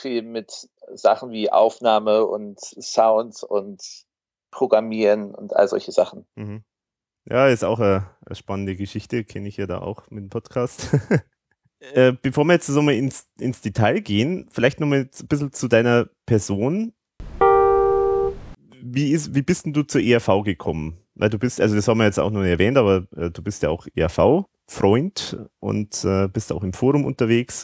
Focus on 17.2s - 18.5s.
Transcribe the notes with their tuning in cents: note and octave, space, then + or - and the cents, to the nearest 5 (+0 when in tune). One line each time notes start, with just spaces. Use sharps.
G4 +0 A#4 +0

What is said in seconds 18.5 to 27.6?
Wie, ist, wie bist denn du zur ERV gekommen? Weil du bist, also das haben wir jetzt auch noch nicht erwähnt, aber äh, du bist ja auch ERV Freund und äh, bist auch im Forum unterwegs.